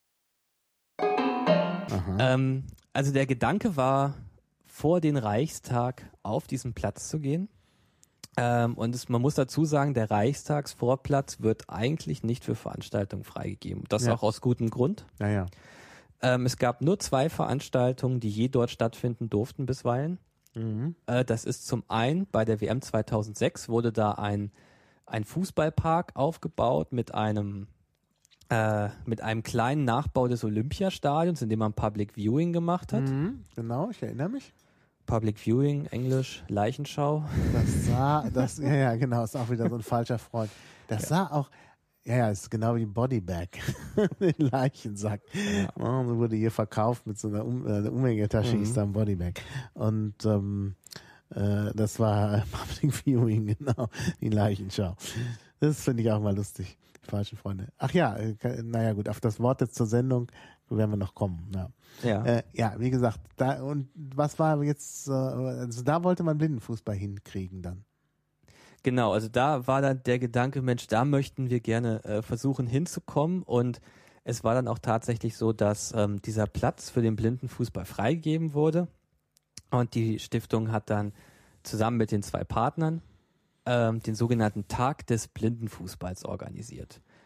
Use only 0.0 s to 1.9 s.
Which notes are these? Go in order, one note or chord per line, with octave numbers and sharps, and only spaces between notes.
G#4 F#5
B3 C4 E4 F#4
F3 G3 D#5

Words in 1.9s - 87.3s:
Ähm, also der Gedanke war, vor den Reichstag auf diesen Platz zu gehen. Ähm, und es, man muss dazu sagen, der Reichstagsvorplatz wird eigentlich nicht für Veranstaltungen freigegeben. Das Ja. auch aus gutem Grund. Ja, ja. Ähm, es gab nur zwei Veranstaltungen, die je dort stattfinden durften bisweilen. Äh, das ist zum einen bei der WM 2006 wurde da ein, ein Fußballpark aufgebaut mit einem äh, mit einem kleinen Nachbau des Olympiastadions, in dem man Public Viewing gemacht hat. Mhm, genau, ich erinnere mich. Public Viewing, Englisch, Leichenschau. Das sah, das, ja, ja, genau, ist auch wieder so ein falscher Freund. Das sah auch, ja, ja, ist genau wie ein Bodybag. Den Leichensack. Ja. so wurde hier verkauft mit so einer um äh, eine Umhängetasche, hieß da ein Bodybag. Und, ähm, äh, das war Public Viewing, genau, die Leichenschau. Das finde ich auch mal lustig, die falschen Freunde. Ach ja, äh, naja gut, auf das Wort jetzt zur Sendung werden wir noch kommen. Ja. Ja. Äh, ja, wie gesagt, da und was war jetzt, äh, also da wollte man Blindenfußball hinkriegen dann. Genau, also da war dann der Gedanke, Mensch, da möchten wir gerne äh, versuchen hinzukommen und es war dann auch tatsächlich so, dass ähm, dieser Platz für den Blindenfußball freigegeben wurde und die Stiftung hat dann zusammen mit den zwei Partnern ähm, den sogenannten Tag des Blindenfußballs organisiert.